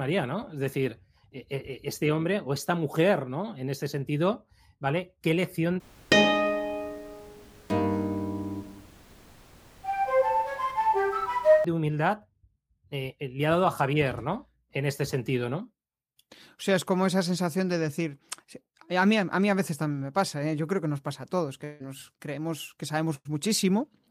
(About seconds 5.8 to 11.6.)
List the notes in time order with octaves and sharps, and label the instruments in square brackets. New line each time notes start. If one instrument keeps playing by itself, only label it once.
[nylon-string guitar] G#3 D4 G#4 [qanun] D#5
[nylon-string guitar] G2 A#3 D#4
[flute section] G5
C5
A5
C#5
C6
A5
G4
E6
B5
D#5